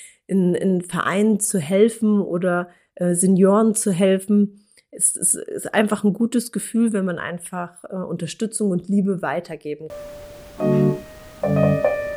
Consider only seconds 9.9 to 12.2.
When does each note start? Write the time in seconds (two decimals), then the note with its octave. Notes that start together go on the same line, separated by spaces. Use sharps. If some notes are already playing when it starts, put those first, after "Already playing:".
Already playing: D5
10.59 D3 G3 A#3 D4 F#4 D#5
11.43 F#2 D3 G3 D5
11.56 D#5
11.63 D5
11.84 D5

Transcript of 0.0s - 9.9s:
in, in Vereinen zu helfen oder äh, Senioren zu helfen. Es, es ist einfach ein gutes Gefühl, wenn man einfach äh, Unterstützung und Liebe weitergeben